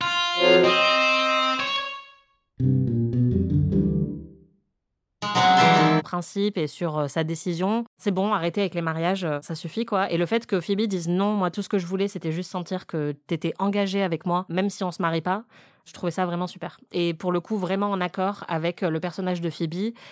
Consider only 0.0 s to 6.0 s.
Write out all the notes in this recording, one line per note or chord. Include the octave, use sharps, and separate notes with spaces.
F4
F2 F3 F#3
C4 D#5
C#5
G2 C3
A#2
B2
F2 G3
C#2 F#2 D3
D2 D3 E3 G3
G#3
F#3 G#3 C4 C#4 F#4
E3 G3 C5 E5 A5 C6
D#3 E3 G#3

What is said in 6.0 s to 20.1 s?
principe et sur euh, sa décision. C'est bon, arrêtez avec les mariages, euh, ça suffit quoi. Et le fait que Phoebe dise non, moi tout ce que je voulais, c'était juste sentir que t'étais engagé avec moi, même si on se marie pas. Je trouvais ça vraiment super. Et pour le coup, vraiment en accord avec euh, le personnage de Phoebe,